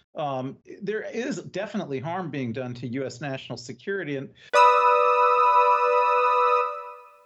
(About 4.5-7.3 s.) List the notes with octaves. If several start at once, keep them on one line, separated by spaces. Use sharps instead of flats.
B4 D5 D#6 E6